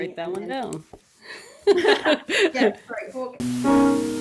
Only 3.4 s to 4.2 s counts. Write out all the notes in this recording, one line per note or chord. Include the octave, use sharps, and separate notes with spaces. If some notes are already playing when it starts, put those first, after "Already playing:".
Already playing: B2
G#3 C#4 D#4 A#4